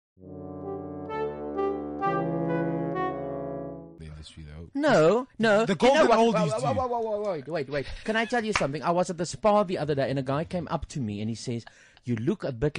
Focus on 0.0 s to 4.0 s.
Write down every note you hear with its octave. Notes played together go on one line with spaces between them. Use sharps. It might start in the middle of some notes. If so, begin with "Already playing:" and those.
F#2 D3
G4
D2 D3 A4
G4
C#2 C#3 E3 G4
B4
D2 C#3 E3 F#4